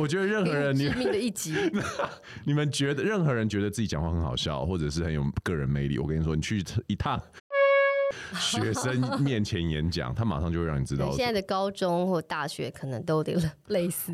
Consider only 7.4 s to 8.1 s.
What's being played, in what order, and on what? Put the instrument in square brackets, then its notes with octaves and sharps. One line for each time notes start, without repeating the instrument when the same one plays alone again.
[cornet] C#5